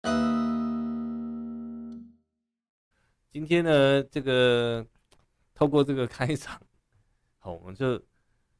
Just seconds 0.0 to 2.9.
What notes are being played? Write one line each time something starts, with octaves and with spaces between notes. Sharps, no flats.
D#2 B4 E5 D#6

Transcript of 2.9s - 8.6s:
今天呢，这个透过这个开场，好，我们就。